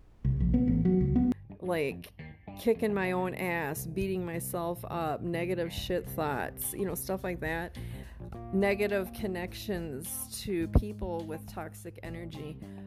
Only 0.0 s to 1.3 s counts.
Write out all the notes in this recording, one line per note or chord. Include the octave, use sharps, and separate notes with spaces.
C2
A#1
B3
A1
F#3
C#2
B3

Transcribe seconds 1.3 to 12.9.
like kicking my own ass, beating myself up, negative shit thoughts, you know, stuff like that. Negative connections to people with toxic energy.